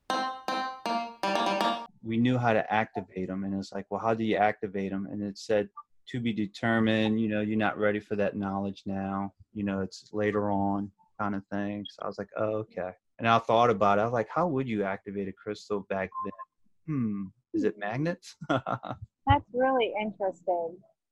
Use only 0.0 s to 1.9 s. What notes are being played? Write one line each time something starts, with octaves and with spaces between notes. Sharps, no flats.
C4
C4
A#3
G3
A#3
G3
A#3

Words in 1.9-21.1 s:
we knew how to activate them, and it's like, well, how do you activate them? And it said to be determined. You know, you're not ready for that knowledge now. You know, it's later on kind of thing. So I was like, oh, okay. And I thought about it. I was like, how would you activate a crystal back then? Hmm, is it magnets? That's really interesting.